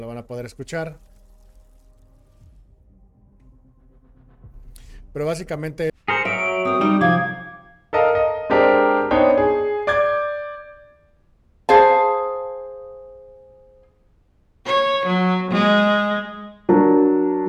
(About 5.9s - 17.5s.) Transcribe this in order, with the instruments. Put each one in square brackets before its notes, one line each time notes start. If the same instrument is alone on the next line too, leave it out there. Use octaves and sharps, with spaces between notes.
[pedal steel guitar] G#4 A#4 C5 [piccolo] C#7
[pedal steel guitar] F#3 [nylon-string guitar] E5 [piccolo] D7
[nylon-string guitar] C4 A#4 [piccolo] D#6
[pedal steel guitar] G3 [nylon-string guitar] D#4
[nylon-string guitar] C3 F3 F5 [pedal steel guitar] D6 [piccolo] G#6
[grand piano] A4 A#4 D#5 F5
D#5
G#3 C4 D4 G4 A#4
B3 D4 D#4 C5 C#5 G5
G#4
D5 D6 G6 G#6
[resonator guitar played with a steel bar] G#4 C5 F5 A5
[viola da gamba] C#5
F#3
G#3
[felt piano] F#3 D4 A#4